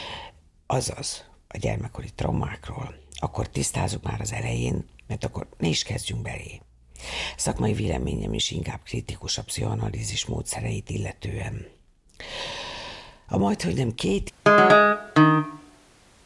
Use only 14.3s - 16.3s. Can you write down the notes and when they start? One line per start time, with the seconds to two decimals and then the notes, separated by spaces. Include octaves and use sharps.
14.46 G#3
14.58 F#3
14.70 G#3
15.16 D#3